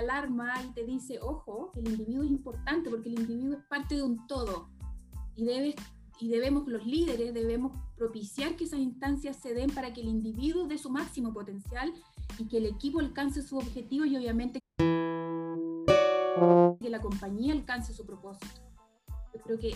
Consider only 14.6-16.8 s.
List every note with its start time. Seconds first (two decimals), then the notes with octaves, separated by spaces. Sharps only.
14.79 E3
15.88 F#4 C#5 D5
16.37 F3